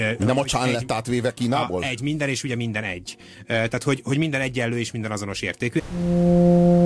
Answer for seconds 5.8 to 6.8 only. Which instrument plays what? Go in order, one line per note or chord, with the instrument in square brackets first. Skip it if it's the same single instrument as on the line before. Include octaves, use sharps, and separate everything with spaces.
[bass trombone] F3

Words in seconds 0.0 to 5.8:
Nem a csán lett átvéve Kínából? A, egy minden, és ugye minden egy. Tehát, hogy, hogy minden egyenlő és minden azonos értékű.